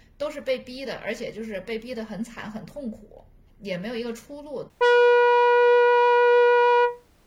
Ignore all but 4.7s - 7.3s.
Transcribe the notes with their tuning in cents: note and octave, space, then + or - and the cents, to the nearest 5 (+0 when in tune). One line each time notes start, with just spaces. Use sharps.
B4 -35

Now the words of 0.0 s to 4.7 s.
都是被逼的，而且就是被逼得很惨、很痛苦，也没有一个出路。